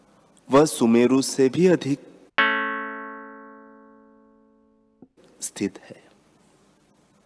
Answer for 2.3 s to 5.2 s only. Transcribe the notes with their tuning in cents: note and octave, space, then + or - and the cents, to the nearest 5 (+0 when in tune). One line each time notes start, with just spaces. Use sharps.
A3 -5 C#4 -15